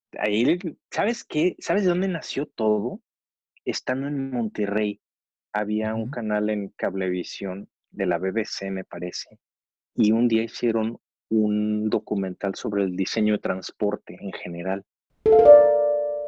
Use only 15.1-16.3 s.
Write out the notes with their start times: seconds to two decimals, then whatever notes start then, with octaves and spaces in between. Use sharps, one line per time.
15.26 A4
15.32 F5
15.39 A#4
15.45 D5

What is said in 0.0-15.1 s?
ahí, ¿sabes qué? ¿Sabes de dónde nació todo? Estando en Monterrey, había un canal en Cablevisión de la BBC, me parece, y un día hicieron un documental sobre el diseño de transporte en general.